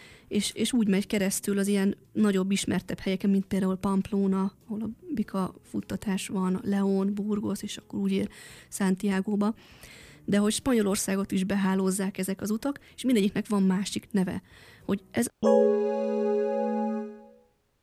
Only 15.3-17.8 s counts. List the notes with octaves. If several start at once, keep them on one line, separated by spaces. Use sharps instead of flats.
A3 G#4 B4 C#5 G#5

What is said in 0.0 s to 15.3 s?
és, és úgy megy keresztül az ilyen nagyobb, ismertebb helyeken, mint például Pamplona, ahol a bika futtatás van, León, Burgos, és akkor úgy ér Santiago-ba. De hogy Spanyolországot is behálózzák ezek az utak, és mindegyiknek van másik neve. Hogy ez,